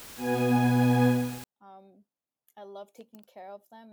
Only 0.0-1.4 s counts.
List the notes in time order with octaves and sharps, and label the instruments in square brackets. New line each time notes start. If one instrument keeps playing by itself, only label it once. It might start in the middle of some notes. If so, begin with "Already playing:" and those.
[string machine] B2 B3 G#5